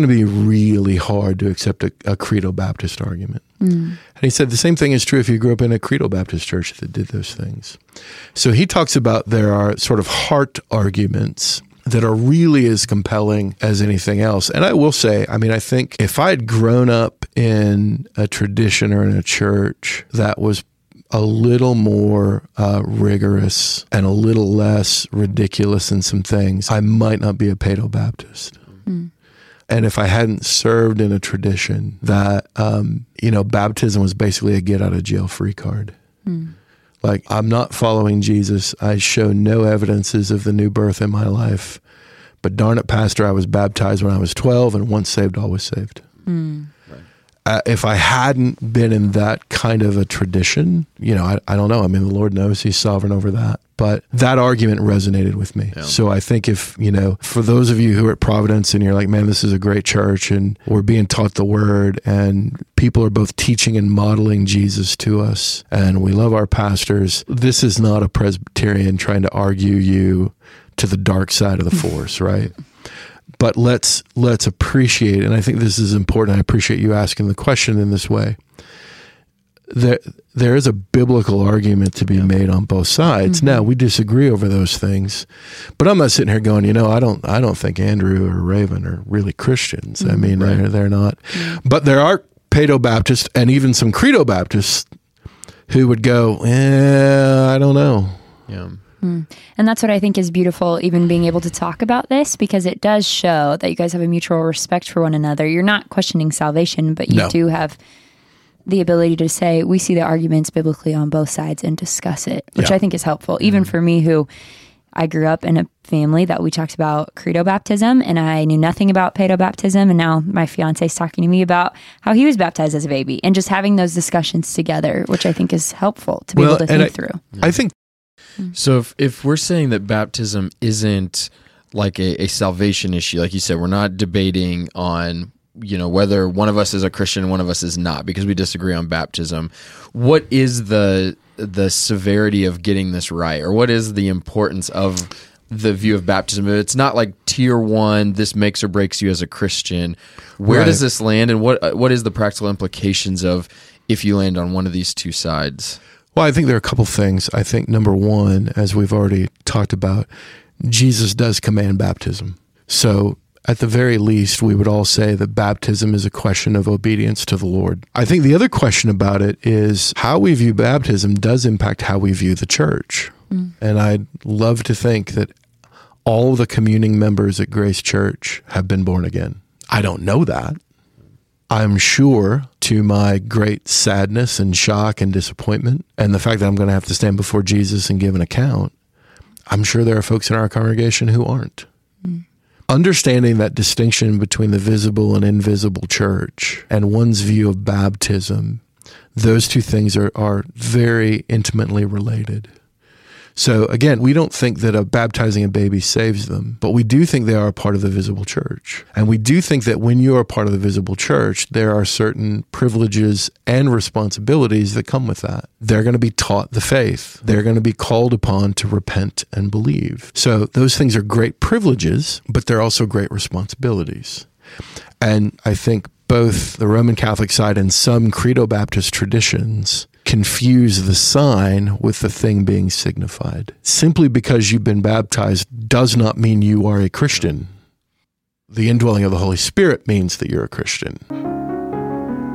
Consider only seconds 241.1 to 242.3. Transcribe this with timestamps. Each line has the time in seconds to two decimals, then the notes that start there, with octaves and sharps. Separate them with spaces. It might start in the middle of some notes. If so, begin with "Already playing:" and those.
Already playing: C#3 D#4
241.24 C#2 F4
241.49 C#3 F#4
241.73 C#2 G#4
241.90 C#4
241.97 C#3
242.08 B3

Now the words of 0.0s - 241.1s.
to be really hard to accept a, a Credo Baptist argument. Hmm. And he said the same thing is true if you grew up in a Credo Baptist church that did those things. So he talks about there are sort of heart arguments that are really as compelling as anything else. And I will say, I mean, I think if I had grown up in a tradition or in a church that was a little more uh, rigorous and a little less ridiculous in some things, I might not be a Paedo Baptist. And if I hadn't served in a tradition that, um, you know, baptism was basically a get out of jail free card. Like, I'm not following Jesus. I show no evidences of the new birth in my life. But darn it, Pastor, I was baptized when I was 12, and once saved, always saved. Hmm. Uh, if I hadn't been in that kind of a tradition, you know, I, I don't know. I mean, the Lord knows He's sovereign over that. But that argument resonated with me. So I think if, you know, for those of you who are at Providence and you're like, man, this is a great church and we're being taught the word and people are both teaching and modeling Jesus to us and we love our pastors, this is not a Presbyterian trying to argue you to the dark side of the force, right? But let's let's appreciate and i think this is important i appreciate you asking the question in this way. There there is a biblical argument to be made on both sides. Mm-hmm. Now we disagree over those things but i'm not sitting here going you know i don't i don't think andrew or raven are really christians. I mm-hmm. mean they're they're not. Mm-hmm. But there are paedo baptists and even some credo baptists who would go eh, i don't know. Yeah. Mm. And that's what I think is beautiful, even being able to talk about this, because it does show that you guys have a mutual respect for one another. You're not questioning salvation, but you No. do have the ability to say, we see the arguments biblically on both sides and discuss it, which Yeah. I think is helpful. Even mm-hmm. for me, who I grew up in a family that we talked about credo baptism, and I knew nothing about pedo baptism. And now my fiance is talking to me about how he was baptized as a baby, and just having those discussions together, which I think is helpful to be able to think I, through. I think So if, if we're saying that baptism isn't like a, a salvation issue, like you said, we're not debating on you know whether one of us is a Christian and one of us is not because we disagree on baptism. What is the the severity of getting this right, or what is the importance of the view of baptism? It's not like tier one. This makes or breaks you as a Christian. Where Right. does this land, and what what is the practical implications of if you land on one of these two sides? Well, I think there are a couple things. I think number one, as we've already talked about, Jesus does command baptism. So, at the very least, we would all say that baptism is a question of obedience to the Lord. I think the other question about it is how we view baptism does impact how we view the church. Mm. And I'd love to think that all the communing members at Grace Church have been born again. I don't know that. I'm sure to my great sadness and shock and disappointment, and the fact that I'm going to have to stand before Jesus and give an account, I'm sure there are folks in our congregation who aren't. Hmm. Understanding that distinction between the visible and invisible church and one's view of baptism, those two things are, are very intimately related. So again, we don't think that a baptizing a baby saves them, but we do think they are a part of the visible church. And we do think that when you are part of the visible church, there are certain privileges and responsibilities that come with that. They're going to be taught the faith. They're going to be called upon to repent and believe. So those things are great privileges, but they're also great responsibilities. And I think both the Roman Catholic side and some Credo Baptist traditions confuse the sign with the thing being signified. Simply because you've been baptized does not mean you are a Christian. The indwelling of the Holy Spirit means that you're a Christian.